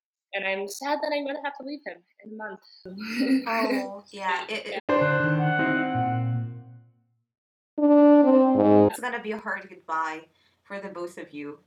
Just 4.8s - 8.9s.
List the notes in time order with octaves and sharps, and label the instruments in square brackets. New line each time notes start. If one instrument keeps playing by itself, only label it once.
[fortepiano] D4 C5
[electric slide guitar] D3 [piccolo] F#6
[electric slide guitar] D3 D#3
[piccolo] F#5
[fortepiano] C4 [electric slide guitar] D#4 E4
[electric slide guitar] A#2
[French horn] D4
C4
G#2